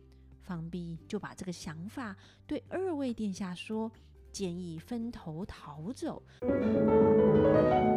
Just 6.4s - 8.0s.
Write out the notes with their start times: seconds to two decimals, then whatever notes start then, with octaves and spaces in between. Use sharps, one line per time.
6.42 B3
6.48 G#2 C#4
6.62 A3
6.74 D#3 G#3 C#4
6.88 A4
7.01 G#2 A4
7.18 B4
7.27 D#3 G#3
7.35 B4
7.44 C#5
7.54 B2 D#5
7.71 F#5
7.80 A3